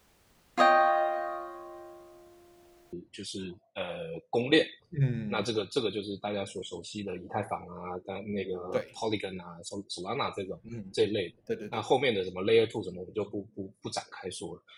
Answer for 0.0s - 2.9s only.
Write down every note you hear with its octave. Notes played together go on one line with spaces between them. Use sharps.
F4 C#5 D#5 G5